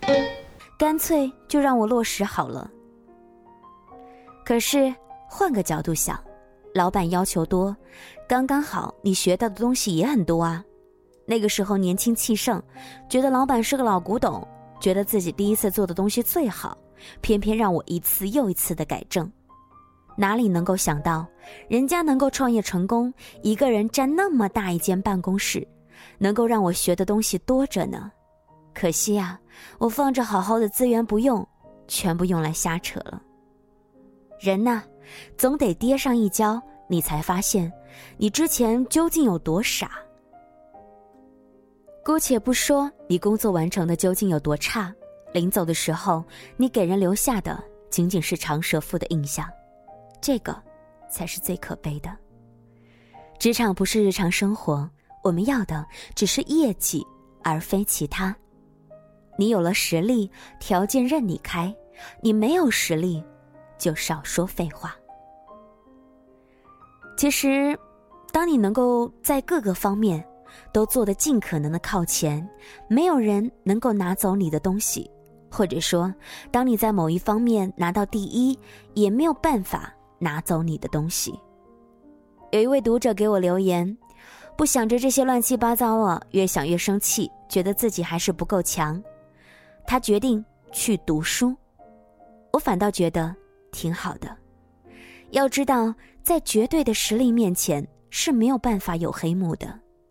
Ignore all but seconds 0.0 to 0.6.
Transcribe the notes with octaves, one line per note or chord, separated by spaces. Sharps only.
G4
C#4
A#4